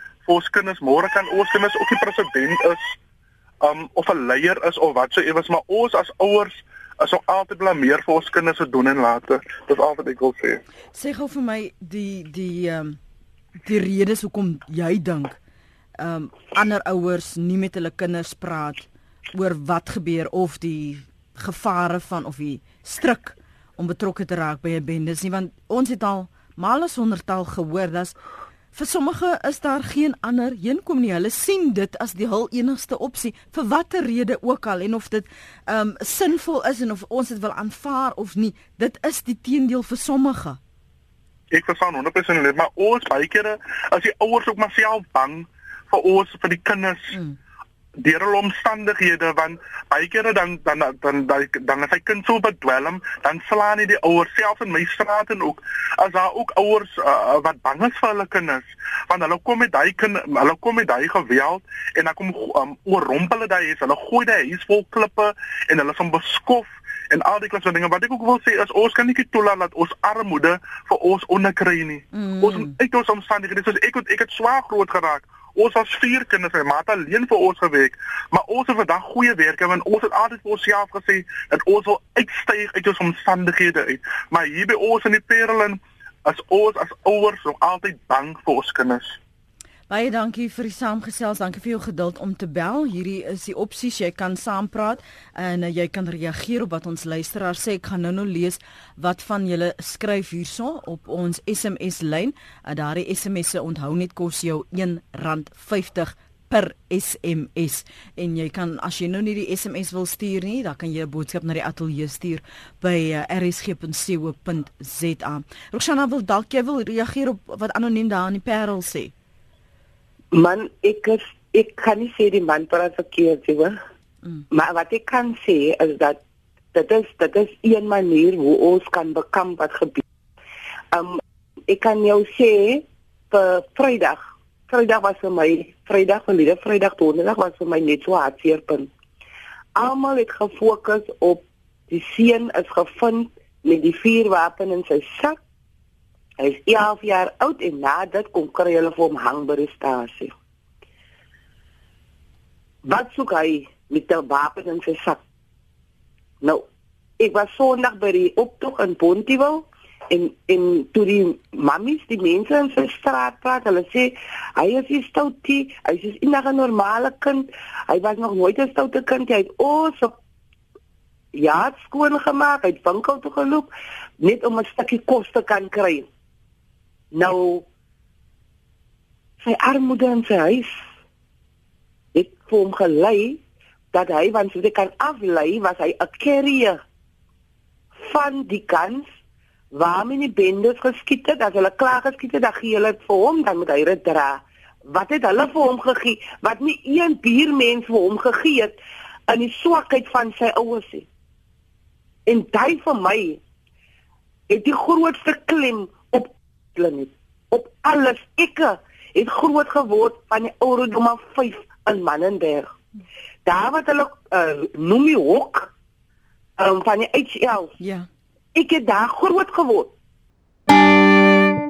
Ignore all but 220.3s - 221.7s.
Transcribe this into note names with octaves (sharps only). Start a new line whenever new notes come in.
G3 D4 D5 G#5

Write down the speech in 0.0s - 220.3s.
vir ons kinders môre kan ons kinders ook die president is um of 'n leier is of wat so ewes, maar ons as ouers is ook altyd blameer vir ons kinders se doen en late. Dis al wat ek wil sê. Sê gou vir my die die um die redes hoekom jy dink ehm um, ander ouers nie met hulle kinders praat oor wat gebeur of die gevare van of die stryk om betrokke te raak by 'n bendes nie want ons het al males honderdtal gehoor dat vir sommige is daar geen ander heenkom nie. Hulle sien dit as die hul enigste opsie vir watter rede ook al en of dit ehm um, sinvol is en of ons dit wil aanvaar of nie. Dit is die teendeel vir sommige. Ek verstaan 100% maar ons baie kere as die ouers ook maar self bang vir ons vir die kinders mm. Deur hulle omstandighede want baie kere dan dan dan dan dan as hy kind so bedwelm dan slaan hy die ouers self in my straat en ook as daar ook ouers uh, wat bang is vir hulle kinders want hulle kom met daai kind hulle kom met daai geweld en dan kom um, oorrompel hulle daai huis hulle gooi daai huis vol klippe en hulle van beskof en al die klasse dinge wat ek ook wil sê is ons kan nie toelaat dat ons armoede vir ons onderkry nie. Mm. Ons uit ons omstandighede soos ek het ek het swaar groot geraak. Ons was vier kinders, my ma het alleen vir ons gewerk, maar ons het vandag goeie werk en ons het altyd vir onsself gesê dat ons wil uitstyg uit ons omstandighede uit. Maar hier by ons in die Perelen as ons as ouers nog altyd bang vir ons kinders. Baie dankie vir die saamgesels. Dankie vir jou geduld om te bel. Hierdie is die opsies. Jy kan saampraat en uh, jy kan reageer op wat ons luisteraar sê. Ek gaan nou-nou lees wat van julle skryf hierso op ons SMS lyn. Uh, Daardie SMS'e onthou net kos jou R1.50 per SMS en jy kan as jy nou nie die SMS wil stuur nie, dan kan jy 'n boodskap na die ateljee stuur by uh, rsg.co.za. Roxana wil dalk jy wil reageer op wat anoniem daar in die Parel sê. Man, ek is, ek kan nie sê die man praat verkeerd nie, hoor. Mm. Maar wat ek kan sê is dat dit is dit is een manier hoe ons kan bekamp wat gebeur. Um ek kan jou sê vir Vrydag. Vrydag was vir my Vrydag van die Vrydag donderdag was vir my net so hartseerpunt. Almal het gefokus op die seun is gevind met die vuurwapen in sy sak Hy is 11 jaar oud en na dit kom kry hulle vir hom hang by die stasie. Wat soek hy met 'n wapen in sy sak? Nou, ek was Sondag by die optog in Pontiewil en en toe die mammies die mense in sy straat praat, hulle sê hy is nie stoutie, hy is enige normale kind. Hy was nog nooit 'n stoute kind. Hy het o so ja, skoon gemaak, hy het winkel toe geloop net om 'n stukkie kos te kan kry. Nou sy armoede in sy huis het vir hom gelei dat hy want sy kan aflei was hy 'n carrier van die kans waarmee die bendes geskiet het. As hulle klaar geskiet het dan gee hulle dit vir hom dan moet hy dit dra. Wat het hulle vir hom gegee? Wat nie een buurmens vir hom gegee het in die swakheid van sy ouers nie. En daai vir my het die grootste klem klem op alles ek het groot geword van die ouderdom van 5 in Mannenberg daar wat hulle uh, noem die hok um, van die HL Ja. ek het daar groot geword